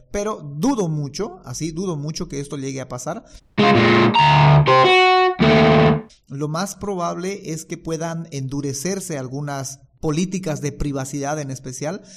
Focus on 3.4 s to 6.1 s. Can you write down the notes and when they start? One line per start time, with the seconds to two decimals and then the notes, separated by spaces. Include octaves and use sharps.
3.59 G#3 F4
3.75 A#2 G#3
4.15 D2 A#5
4.68 G4 C5
4.85 F#4
5.40 D#2 A3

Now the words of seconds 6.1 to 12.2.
Lo más probable es que puedan endurecerse algunas políticas de privacidad en especial